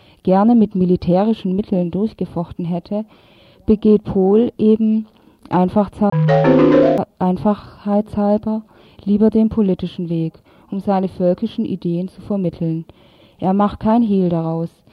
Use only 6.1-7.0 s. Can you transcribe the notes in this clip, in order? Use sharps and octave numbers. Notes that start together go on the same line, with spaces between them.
D#3
A4 C#5 F5 G5
B3 C4 E4 G4 B4 C5
D4 F4 F#4 B4
D4 A#4 C5 C#5
E5 F5